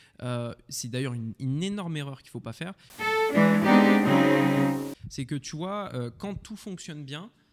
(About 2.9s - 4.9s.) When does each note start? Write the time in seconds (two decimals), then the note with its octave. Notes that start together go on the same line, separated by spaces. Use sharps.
3.00 A4
3.34 E3 G#3 D4
3.64 G#3 B3 C4 D4 D#4 G4
4.03 C#3 F#3 C4 D#4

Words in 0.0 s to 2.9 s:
euh, c'est d'ailleurs une, énorme erreur qu'il faut pas faire,